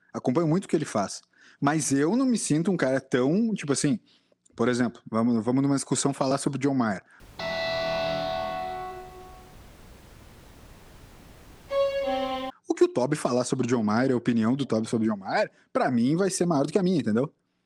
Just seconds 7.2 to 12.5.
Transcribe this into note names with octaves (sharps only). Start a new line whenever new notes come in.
F#4 E5
C#5
C4